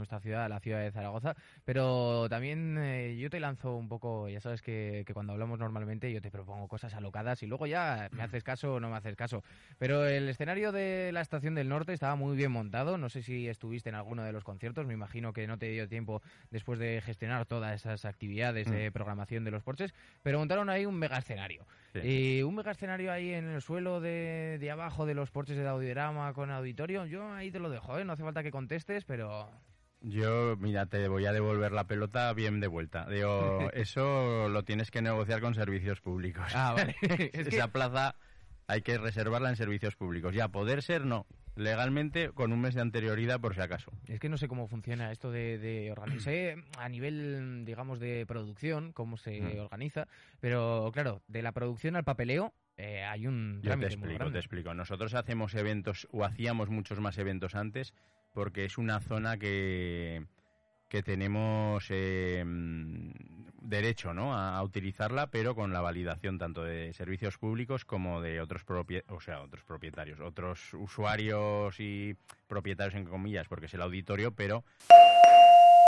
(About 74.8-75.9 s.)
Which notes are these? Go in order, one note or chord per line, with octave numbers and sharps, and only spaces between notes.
F5
F5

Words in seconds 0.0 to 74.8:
nuestra ciudad, a la ciudad de Zaragoza. Pero también eh, yo te lanzo un poco, ya sabes que, que cuando hablamos normalmente yo te propongo cosas alocadas y luego ya me haces caso o no me haces caso. Pero el escenario de la Estación del Norte estaba muy bien montado. No sé si estuviste en alguno de los conciertos. Me imagino que no te dio tiempo después de gestionar todas esas actividades de programación de los porches. Pero montaron ahí un mega escenario. Sí. Y un mega escenario ahí en el suelo de, de abajo de los porches de audiorama con auditorio. Yo ahí te lo dejo, ¿eh? No hace falta que contestes, pero... Yo, mira, te voy a devolver la pelota bien de vuelta. Digo, eso lo tienes que negociar con servicios públicos. Ah, vale. Es que- Esa plaza hay que reservarla en servicios públicos. Ya, poder ser, no. Legalmente, con un mes de anterioridad, por si acaso. Es que no sé cómo funciona esto de, de organizar a nivel, digamos, de producción, cómo se Mm. organiza, pero claro, de la producción al papeleo eh, hay un Yo te muy explico, te explico. Nosotros hacemos eventos, o hacíamos muchos más eventos antes, porque es una zona que, que tenemos eh, derecho ¿no? a, utilizarla, pero con la validación tanto de servicios públicos como de otros, o sea, otros propietarios, otros usuarios y propietarios en comillas, porque es el auditorio, pero